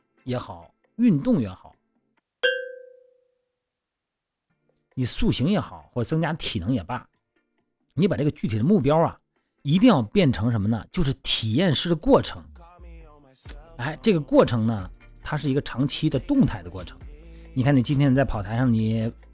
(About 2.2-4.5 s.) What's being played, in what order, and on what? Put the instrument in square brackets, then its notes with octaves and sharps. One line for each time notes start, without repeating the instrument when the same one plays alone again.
[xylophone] B4 C5 G6 G#6 F7 G7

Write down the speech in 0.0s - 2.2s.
也好，运动也好，